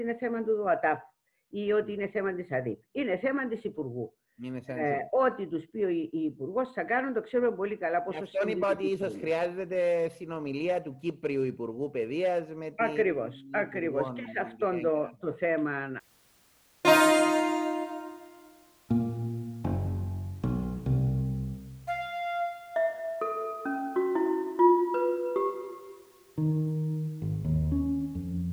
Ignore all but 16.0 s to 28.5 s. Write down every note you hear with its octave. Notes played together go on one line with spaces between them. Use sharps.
D#4 F4
A#2
F#1
B1
C2
F5
E5
A4
C#4
F#4
E4
F4
B4
G4
D#3
G#1
D#2
C#4
F2